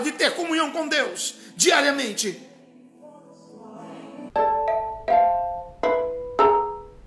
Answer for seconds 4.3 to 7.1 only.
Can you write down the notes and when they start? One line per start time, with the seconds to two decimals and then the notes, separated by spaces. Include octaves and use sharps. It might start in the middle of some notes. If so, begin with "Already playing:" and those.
4.36 A4 D5 A5
4.68 E5
5.08 C5 E5 F5 A5
5.83 E4 B4 C7
6.39 G#4 A#5 E6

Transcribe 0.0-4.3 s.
de ter comunhão com Deus diariamente.